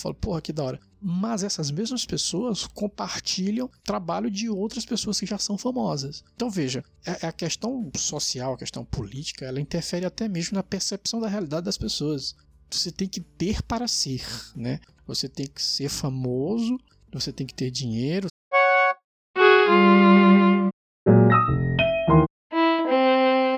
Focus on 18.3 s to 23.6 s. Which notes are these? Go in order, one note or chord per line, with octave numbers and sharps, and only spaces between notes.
C#5 F#5 C#6
F#4 G#4
G3 F4
A#2 F#3 G#3
D#6 E6 A#6
F1
E5 D#7 G7
D#2 E3 A#4 C6
E4
C4